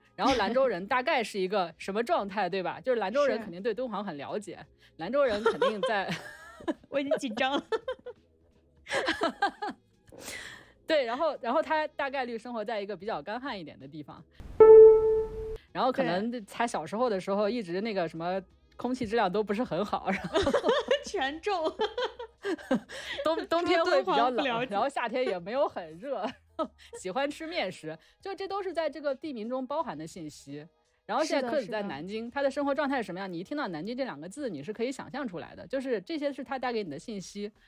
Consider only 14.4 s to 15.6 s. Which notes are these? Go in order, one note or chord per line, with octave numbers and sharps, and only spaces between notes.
A4